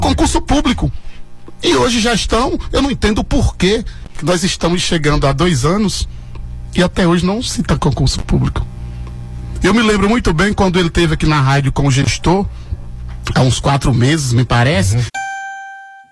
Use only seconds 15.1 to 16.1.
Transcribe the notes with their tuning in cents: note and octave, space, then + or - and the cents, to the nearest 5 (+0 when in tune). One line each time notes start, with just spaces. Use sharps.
G5 -5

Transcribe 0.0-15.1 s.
Do concurso público. E hoje já estão, eu não entendo porquê que nós estamos chegando há dois anos e até hoje não cita concurso público. Eu me lembro muito bem quando ele teve aqui na rádio com o gestor, há uns quatro meses, me parece, uhum.